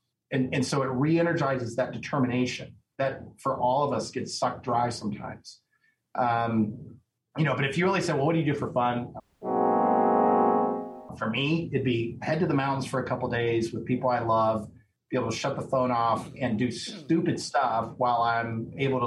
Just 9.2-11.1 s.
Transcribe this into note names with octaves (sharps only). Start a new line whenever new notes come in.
G#2 B2 F#3 G#3 A#3 C4